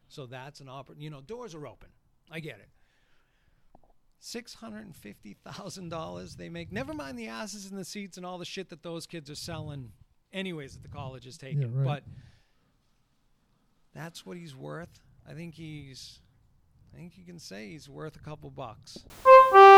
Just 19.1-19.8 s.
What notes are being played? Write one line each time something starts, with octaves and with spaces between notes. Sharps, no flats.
C5
G4